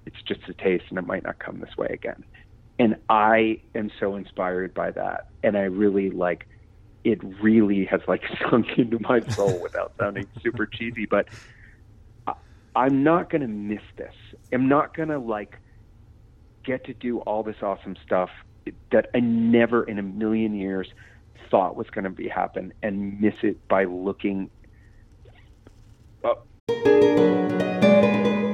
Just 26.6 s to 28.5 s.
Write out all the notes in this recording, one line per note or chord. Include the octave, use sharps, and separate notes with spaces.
A#4
D4 G#4
A#4
F#3 B4
F#3
D#5
G#3 D5
B4
D#4
B4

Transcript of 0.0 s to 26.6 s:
it's just a taste and it might not come this way again. And i am so inspired by that and i really like it really has like sunk into my soul without sounding super cheesy but I, i'm not going to miss this. I'm not going to like get to do all this awesome stuff that I never in a million years thought was going to be happen and miss it by looking uh,